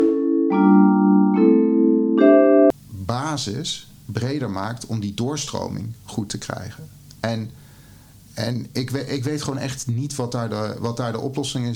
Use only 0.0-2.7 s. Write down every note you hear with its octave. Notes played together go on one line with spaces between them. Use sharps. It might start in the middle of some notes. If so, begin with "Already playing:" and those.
Already playing: C#4 E4 A4
G3 A#3 D4 F4
A3 C4 E4 A4
D4 G4 C5 E5